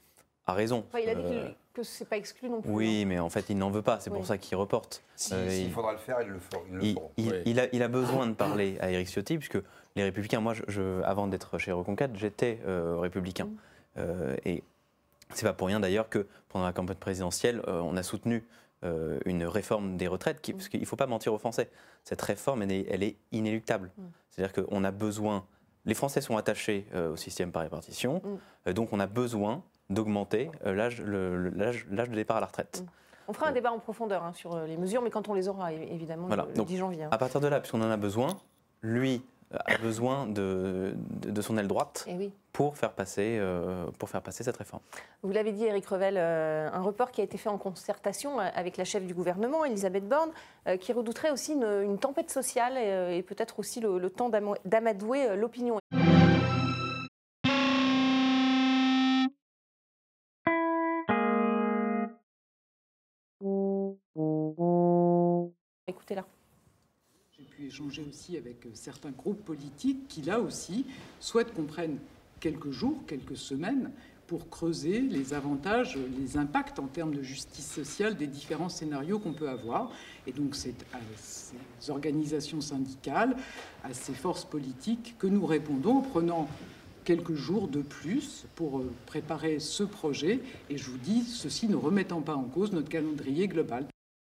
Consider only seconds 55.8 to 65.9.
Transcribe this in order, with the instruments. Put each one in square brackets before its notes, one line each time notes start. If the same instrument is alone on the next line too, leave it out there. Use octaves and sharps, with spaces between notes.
[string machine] F#2 B2 E3 C4 G5
E6
[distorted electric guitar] C4 C#5
[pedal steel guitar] E4
G#3 A#3 G#4
[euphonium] G3
D#3
F3